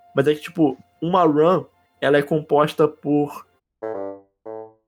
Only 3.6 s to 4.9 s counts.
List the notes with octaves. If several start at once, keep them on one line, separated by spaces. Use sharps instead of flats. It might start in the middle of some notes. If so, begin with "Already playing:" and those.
A2
G2
A2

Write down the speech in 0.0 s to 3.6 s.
mas é que tipo uma run ela é composta por